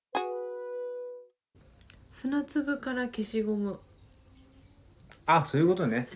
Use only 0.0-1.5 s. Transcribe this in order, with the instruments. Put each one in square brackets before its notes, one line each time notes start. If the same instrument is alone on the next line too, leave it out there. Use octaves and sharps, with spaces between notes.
[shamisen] F#4 G#4 [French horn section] B4